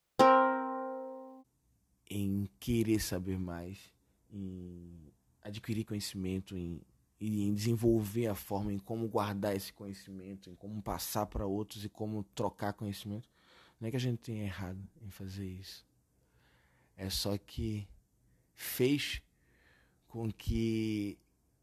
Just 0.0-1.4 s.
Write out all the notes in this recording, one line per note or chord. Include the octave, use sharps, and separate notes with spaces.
C4 A#4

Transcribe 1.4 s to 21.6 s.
em querer saber mais, em adquirir conhecimento, em, em desenvolver a forma em como guardar esse conhecimento, em como passar para outros e como trocar conhecimento. Não é que a gente tenha errado em fazer isso. É só que fez com que